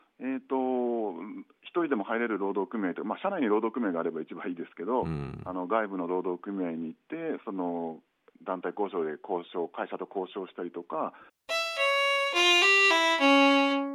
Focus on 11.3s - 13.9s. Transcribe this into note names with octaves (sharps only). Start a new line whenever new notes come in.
E5
C#5
F4
G4
E4
C#4